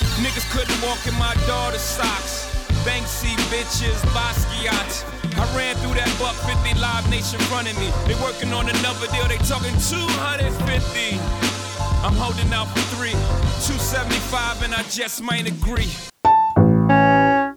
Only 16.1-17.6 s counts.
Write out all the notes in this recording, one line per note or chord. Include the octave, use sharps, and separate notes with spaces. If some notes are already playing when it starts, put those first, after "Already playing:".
A5
A1
C#4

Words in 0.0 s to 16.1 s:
Niggas couldn't walk in my daughter's socks. Banksy bitches, Basquiat. I ran through that buck 50 live nation of me. They working on another deal, they talking 250. I'm holding out for three, 275, and I just might agree.